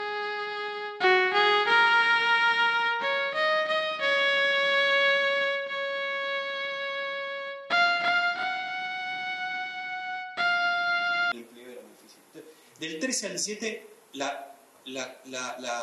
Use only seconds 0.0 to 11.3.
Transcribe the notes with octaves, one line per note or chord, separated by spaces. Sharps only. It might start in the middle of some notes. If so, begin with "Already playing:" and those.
Already playing: G#4
F#4
G#4
A#4
C#5
D#5
D#5
C#5
C#5
F5
F5
F#5
F5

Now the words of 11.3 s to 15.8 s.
el empleo era muy difícil. del 13 al 17, la,